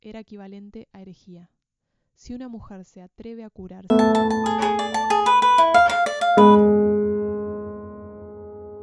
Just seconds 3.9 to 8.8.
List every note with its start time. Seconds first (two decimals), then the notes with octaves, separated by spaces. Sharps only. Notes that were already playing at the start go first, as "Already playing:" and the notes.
Already playing: A3 B3 E5
3.99 A5
4.15 A5
4.30 A5
4.46 G#4
4.62 G#4
4.79 D5
4.94 A5
5.10 G#4
5.26 B4
5.42 B4
5.58 E4
5.74 F5
5.89 F5
6.06 D5
6.21 F5
6.37 G#3 B4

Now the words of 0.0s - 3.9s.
era equivalente a herejía. Si una mujer se atreve a curar